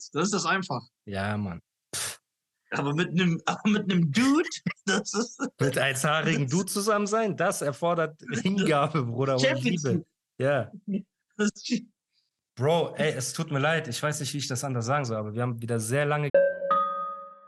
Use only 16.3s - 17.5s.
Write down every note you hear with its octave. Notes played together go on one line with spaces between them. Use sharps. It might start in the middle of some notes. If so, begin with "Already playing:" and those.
C#5
D#6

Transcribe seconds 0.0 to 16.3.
Das ist das einfach. Ja, Mann. Aber mit einem, aber mit einem Dude, das ist Mit einhaarigen Du zusammen sein, das erfordert Hingabe, Bruder, und Liebe. Ja. Bro, ey, es tut mir leid. Ich weiß nicht, wie ich das anders sagen soll, aber wir haben wieder sehr lange